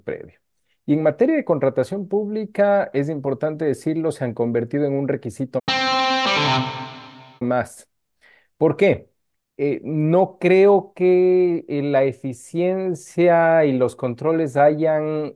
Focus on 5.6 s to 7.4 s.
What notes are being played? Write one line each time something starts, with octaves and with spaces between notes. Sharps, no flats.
C4
G3
D3
C3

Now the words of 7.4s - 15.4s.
más. ¿Por qué? Eh, no creo que eh, la eficiencia y los controles hayan